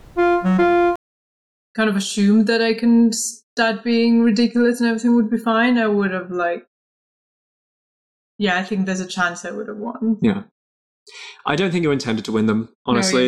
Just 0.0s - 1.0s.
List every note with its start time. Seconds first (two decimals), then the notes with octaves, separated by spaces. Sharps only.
0.18 F4
0.44 F#3
0.58 F4